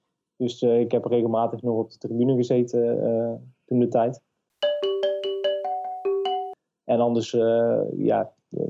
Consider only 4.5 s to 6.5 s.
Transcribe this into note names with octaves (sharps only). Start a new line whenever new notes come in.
D5 F#7
G4 F#7
D5 G7
G4 F#7
D5 F#7
F#5
F#5
G4
F#5 F#7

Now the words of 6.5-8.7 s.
En anders ja,